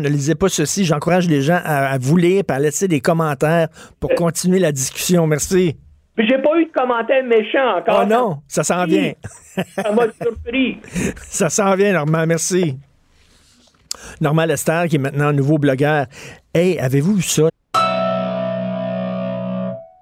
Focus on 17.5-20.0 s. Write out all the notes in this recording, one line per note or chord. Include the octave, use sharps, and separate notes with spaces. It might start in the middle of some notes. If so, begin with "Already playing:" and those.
B1 E5 F#5 E6